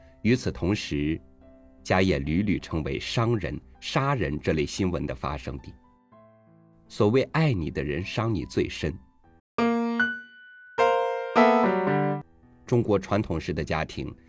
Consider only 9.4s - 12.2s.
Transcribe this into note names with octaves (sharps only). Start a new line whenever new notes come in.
A#3
F#6
A#4 C5 F5
A#3 B3 A4 E5
F#3 G3
D3 G3